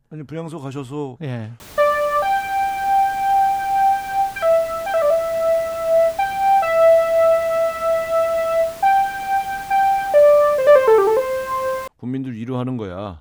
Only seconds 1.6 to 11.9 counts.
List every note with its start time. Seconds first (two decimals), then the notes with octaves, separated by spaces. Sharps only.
1.78 D5
2.22 G5
4.36 G5
4.42 E5
4.86 G5
4.94 E5
5.02 D5
5.10 E5
6.19 G5
6.62 E5
8.82 G5
9.70 G5
10.14 D5
10.58 C5
10.67 D5
10.76 C5
10.88 A4
10.98 G4
11.07 A4
11.17 C5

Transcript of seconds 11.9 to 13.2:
국민들 위로하는 거야.